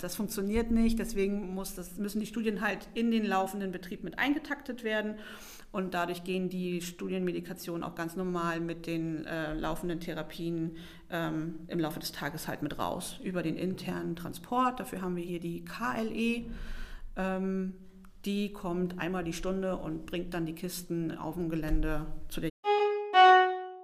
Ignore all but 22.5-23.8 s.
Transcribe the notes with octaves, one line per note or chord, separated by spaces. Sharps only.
G#4
F#4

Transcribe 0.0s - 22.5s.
Das funktioniert nicht, deswegen muss das, müssen die Studien halt in den laufenden Betrieb mit eingetaktet werden und dadurch gehen die Studienmedikationen auch ganz normal mit den äh, laufenden Therapien ähm, im Laufe des Tages halt mit raus über den internen Transport. Dafür haben wir hier die KLE. Ähm, die kommt einmal die Stunde und bringt dann die Kisten auf dem Gelände zu der